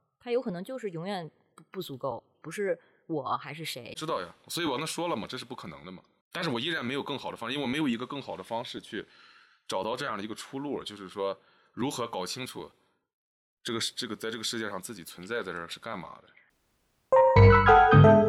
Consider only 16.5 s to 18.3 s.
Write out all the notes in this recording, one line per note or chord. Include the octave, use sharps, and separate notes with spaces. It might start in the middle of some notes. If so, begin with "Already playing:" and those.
C5 A#5
G#1 G2 A#4 B5 B6 C#7
B5 E6 F#6
A4 F#5 G5 D#6 F6 G#6
G#2 D3 B3 D#6 G6
G#3 A4 E5